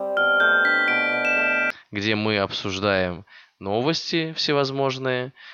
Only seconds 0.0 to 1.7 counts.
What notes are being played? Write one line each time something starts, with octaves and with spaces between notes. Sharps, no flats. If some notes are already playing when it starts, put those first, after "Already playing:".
Already playing: G3 C4 G4
B2 F6
A3 G6
D4 B6
B2 D7
B2
E7
A3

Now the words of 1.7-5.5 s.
где мы обсуждаем новости всевозможные,